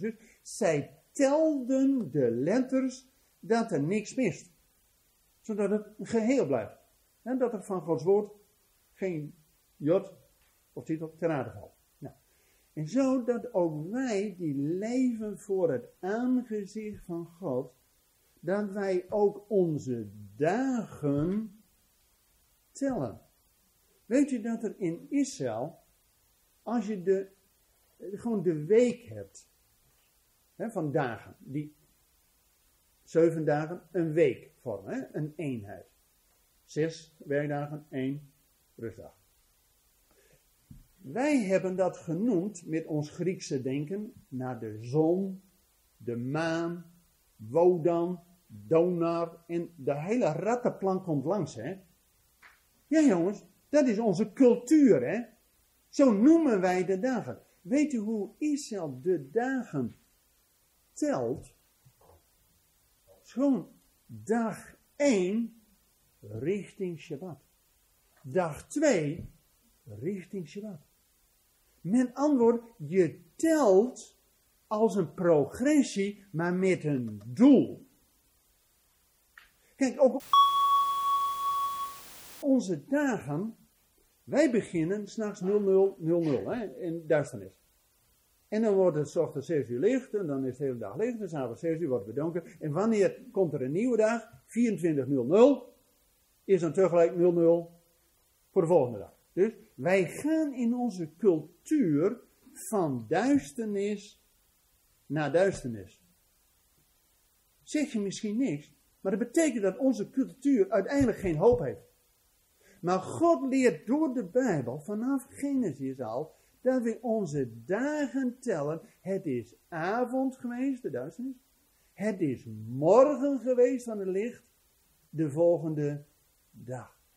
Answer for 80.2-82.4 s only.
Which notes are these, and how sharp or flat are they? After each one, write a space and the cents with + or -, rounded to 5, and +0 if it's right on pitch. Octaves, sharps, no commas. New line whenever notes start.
C#6 +15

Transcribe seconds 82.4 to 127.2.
onze dagen, wij beginnen s'nachts 0000 hè, in duisternis. En dan wordt het ochtends 6 uur licht, en dan is het de hele dag licht, en s'avonds 6 uur wordt het donker. En wanneer komt er een nieuwe dag? 24.00 is dan tegelijk 00 voor de volgende dag. Dus wij gaan in onze cultuur van duisternis naar duisternis. Zeg je misschien niks, maar dat betekent dat onze cultuur uiteindelijk geen hoop heeft. Maar God leert door de Bijbel, vanaf Genesis al, dat we onze dagen tellen. Het is avond geweest, de duisternis. Het is morgen geweest van het licht, de volgende dag.